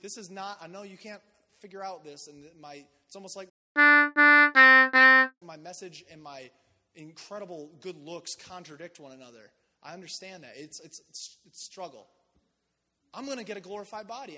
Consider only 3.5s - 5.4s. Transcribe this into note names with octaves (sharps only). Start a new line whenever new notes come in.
D4
D4
C4
C4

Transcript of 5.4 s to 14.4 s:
my message and my incredible good looks contradict one another. I understand that. It's it's it's, it's struggle. I'm going to get a glorified body.